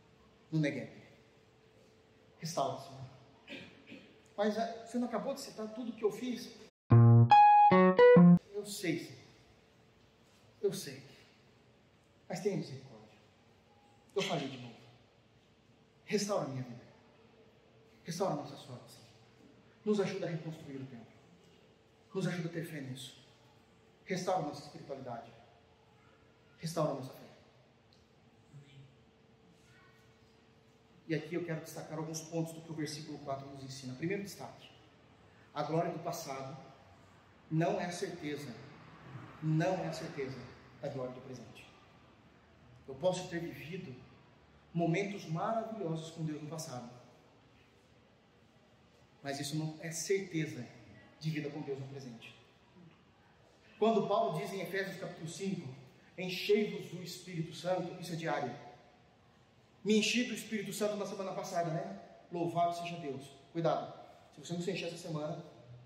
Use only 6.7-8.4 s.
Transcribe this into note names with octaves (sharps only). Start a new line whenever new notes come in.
A#2
G#5
F#3
B4
F3